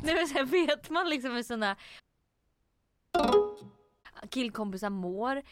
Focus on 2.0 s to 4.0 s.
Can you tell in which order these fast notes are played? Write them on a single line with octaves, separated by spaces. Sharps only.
F4 D4 A#3 B3 G#4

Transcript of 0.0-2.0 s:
Nej, men så här, vet man liksom hur sina